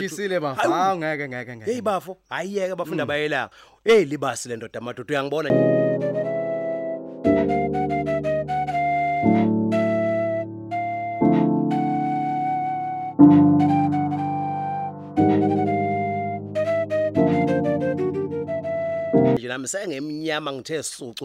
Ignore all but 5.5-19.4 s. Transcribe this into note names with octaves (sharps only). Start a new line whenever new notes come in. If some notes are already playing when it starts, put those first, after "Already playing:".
Already playing: C3 E3 G#3 C#4 F#4 D#5
D5
D#5
E5
D2 D3 G3 A#3 E5
F5
F#5
F5
E5
D#5
F#5
F#5
F5
A2 F#3 A3 D4
E5
F5
D3 F3 A3 C4 E4
F#5
G2 D3 F3
F#5
G5
F#5
F#5
G5
G#2 D#3 G3 F#5
F#5
G5
F#5
F5
D#5
E5
D#5
F#2 D3 F3 A#3 E5
F5
C5
D5
C5
F#4
G4
A#4
E5
E5
C3 D#3 G3 A#3